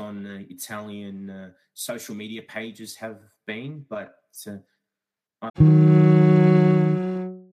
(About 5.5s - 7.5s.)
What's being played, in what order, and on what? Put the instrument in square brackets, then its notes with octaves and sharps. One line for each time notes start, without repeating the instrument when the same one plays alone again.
[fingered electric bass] D#3 [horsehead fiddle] F#3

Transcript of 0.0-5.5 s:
on uh, Italian uh, social media pages, have been. But uh, I